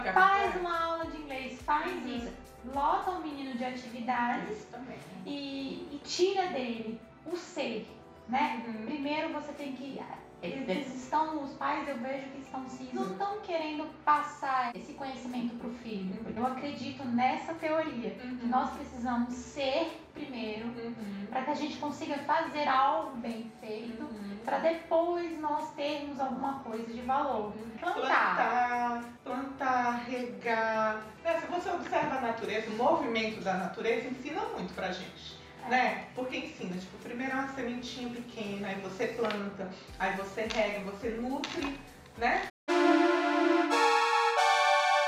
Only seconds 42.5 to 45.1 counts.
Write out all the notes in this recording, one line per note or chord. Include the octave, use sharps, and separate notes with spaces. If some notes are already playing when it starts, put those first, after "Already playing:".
D4 E4 F4
A#4 G#5 A5 C#6 E6
D5 F#5 G5 A5 C#6 D6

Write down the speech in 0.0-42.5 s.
Faz uma aula de inglês, faz Uhum. isso. Lota o menino de atividades e, e tira dele o ser, né? Uhum. Primeiro você tem que. Eles, estão, os pais eu vejo que estão se. não estão querendo passar esse conhecimento pro filho. Uhum. Eu acredito nessa teoria. Que Uhum. nós precisamos ser primeiro Uhum. para que a gente consiga fazer algo bem feito, Uhum. para depois nós termos alguma coisa de valor. Plantar. Plantar, plantar, regar. Né, Se você observa a natureza, o movimento da natureza ensina muito pra gente. Né? Porque ensina, tipo, primeiro é uma sementinha pequena, aí você planta, aí você rega, você nutre, né?